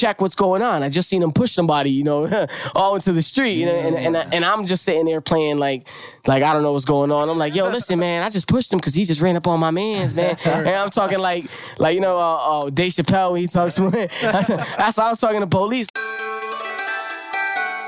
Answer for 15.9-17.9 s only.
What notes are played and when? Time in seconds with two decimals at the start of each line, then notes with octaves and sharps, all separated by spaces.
15.95 A3 G5
16.19 A3
16.42 A3
16.52 D5
16.60 E5
16.65 G4 F#5
16.78 G5
16.87 E4 A5
17.10 E4 A5
17.33 G4 G5
17.56 A3 F#5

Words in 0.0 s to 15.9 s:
check what's going on. I just seen him push somebody, you know, all into the street, you know, and, and, and I'm just sitting there playing like, like I don't know what's going on. I'm like, yo, listen, man, I just pushed him because he just ran up on my man's, man. and I'm talking like, like you know, uh, uh, Dave Chappelle when he talks to him. That's how I'm talking to police.